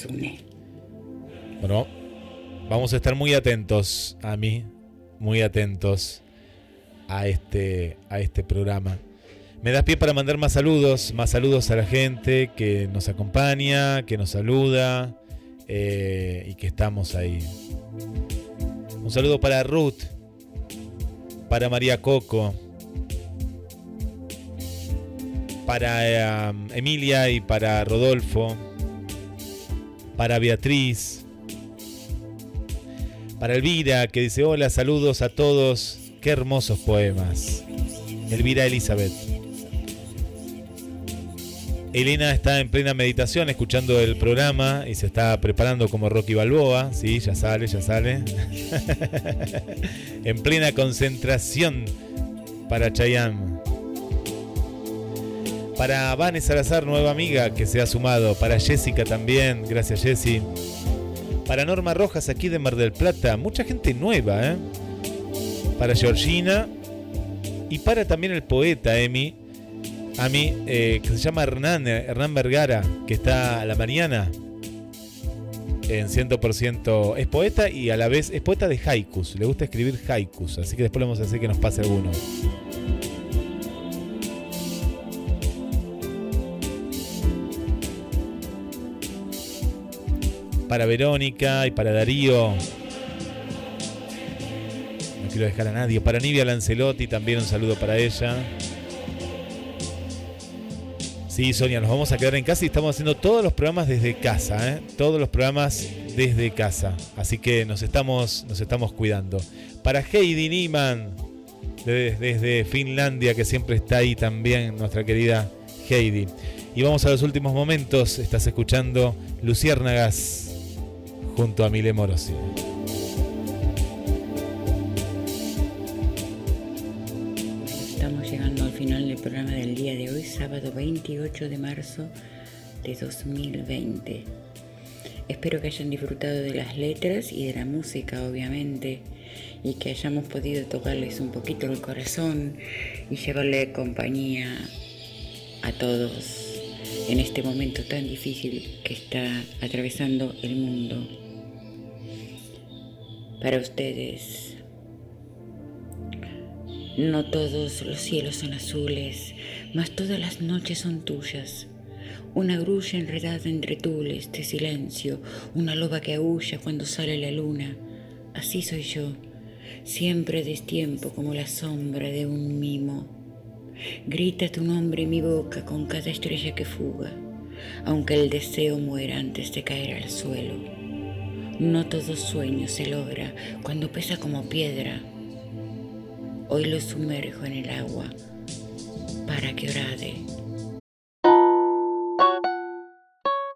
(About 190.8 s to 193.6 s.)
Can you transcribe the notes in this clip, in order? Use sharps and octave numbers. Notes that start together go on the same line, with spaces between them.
D#4 F4 B4 F#5 A5
F#4 C#5 F#5
F#5
C#5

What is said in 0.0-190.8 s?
une. Bueno, vamos a estar muy atentos a mí, muy atentos a este, a este programa. Me das pie para mandar más saludos, más saludos a la gente que nos acompaña, que nos saluda eh, y que estamos ahí. Un saludo para Ruth, para María Coco, para eh, Emilia y para Rodolfo, para Beatriz, para Elvira que dice hola, saludos a todos, qué hermosos poemas. Elvira Elizabeth. Elena está en plena meditación escuchando el programa y se está preparando como Rocky Balboa. Sí, ya sale, ya sale. en plena concentración para Chayanne. Para Vane Salazar, nueva amiga que se ha sumado. Para Jessica también, gracias Jessy. Para Norma Rojas aquí de Mar del Plata, mucha gente nueva, ¿eh? Para Georgina y para también el poeta Emi, a mí, eh, que se llama Hernán, eh, Hernán Vergara, que está a la mañana en 100%. Es poeta y a la vez es poeta de haikus. Le gusta escribir haikus, así que después le vamos a hacer que nos pase alguno. Para Verónica y para Darío. No quiero dejar a nadie. Para Nivia Lancelotti también un saludo para ella. Sí, Sonia, nos vamos a quedar en casa y estamos haciendo todos los programas desde casa, ¿eh? todos los programas desde casa. Así que nos estamos, nos estamos cuidando. Para Heidi Niemann, de- desde Finlandia, que siempre está ahí también, nuestra querida Heidi. Y vamos a los últimos momentos. Estás escuchando Luciérnagas junto a Mile Morosi. Final del programa del día de hoy, sábado 28 de marzo de 2020. Espero que hayan disfrutado de las letras y de la música, obviamente, y que hayamos podido tocarles un poquito el corazón y llevarle compañía a todos en este momento tan difícil que está atravesando el mundo. Para ustedes, no todos los cielos son azules, mas todas las noches son tuyas. Una grulla enredada entre tules de silencio, una loba que aúlla cuando sale la luna. Así soy yo, siempre destiempo como la sombra de un mimo. Grita tu nombre en mi boca con cada estrella que fuga, aunque el deseo muera antes de caer al suelo. No todo sueño se logra cuando pesa como piedra. Hoy lo sumerjo en el agua para que orade